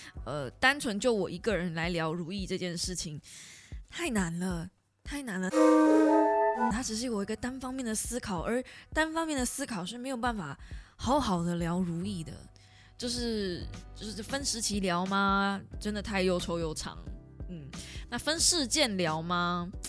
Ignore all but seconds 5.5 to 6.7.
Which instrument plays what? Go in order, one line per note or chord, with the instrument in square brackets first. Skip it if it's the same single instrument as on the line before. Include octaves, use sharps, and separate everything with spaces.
[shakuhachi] D#4 [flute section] B4 C5 D6
[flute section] G#4 A4 C#5
G#4 E5 A5
[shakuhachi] A#3 [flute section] B4 G5 A5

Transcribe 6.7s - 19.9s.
它只是我一个单方面的思考，而单方面的思考是没有办法。好好的聊如意的，就是就是分时期聊吗？真的太又臭又长，嗯，那分事件聊吗？